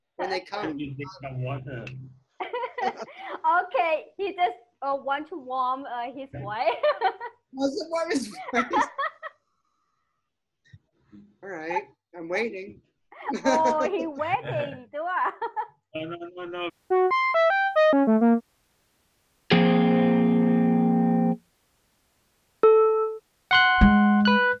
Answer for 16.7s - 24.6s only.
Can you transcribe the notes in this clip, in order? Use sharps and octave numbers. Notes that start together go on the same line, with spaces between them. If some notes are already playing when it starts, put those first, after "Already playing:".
F#4
C6
E5
G5
D#5
C#4
A3
A#3
F3 A#3 C4 G#4
A4
F#5 C6 F#6
G#3
B4 F#6